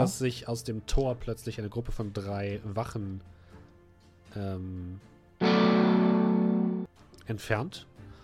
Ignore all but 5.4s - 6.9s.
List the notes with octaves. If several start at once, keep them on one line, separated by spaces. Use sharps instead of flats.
F#3 A3 B3 F#4 A4 D5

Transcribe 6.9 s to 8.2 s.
entfernt